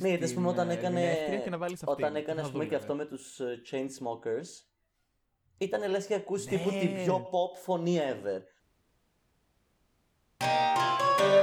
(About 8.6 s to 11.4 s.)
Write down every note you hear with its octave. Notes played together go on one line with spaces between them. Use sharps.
A#3 D#4 G4
E4 F4
C#5
D3 G3 D#4 E5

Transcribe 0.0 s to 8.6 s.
Ναι, γιατί ας πούμε όταν έκανε, και να βάλεις αυτή. όταν έκανε Θα ας πούμε και δούλευε. αυτό με τους ε, Chainsmokers, ήταν λες και ακούσει Ναι. τύπου την πιο pop φωνή ever.